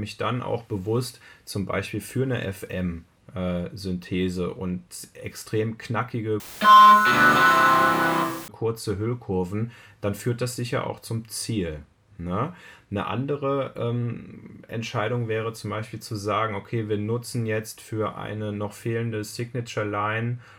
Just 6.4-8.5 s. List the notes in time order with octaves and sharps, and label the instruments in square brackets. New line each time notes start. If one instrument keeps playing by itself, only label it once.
[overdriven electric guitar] G#3 C6 [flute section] E6 F#6
[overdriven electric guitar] D2 B2
C3 E3